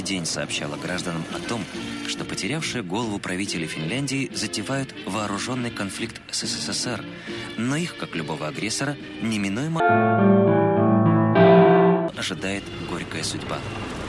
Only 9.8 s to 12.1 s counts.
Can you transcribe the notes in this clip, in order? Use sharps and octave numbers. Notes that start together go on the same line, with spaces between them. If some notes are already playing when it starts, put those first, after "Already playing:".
Already playing: F4 A4
A2
G3
E3
A2
E3
F3 E4 G4
F3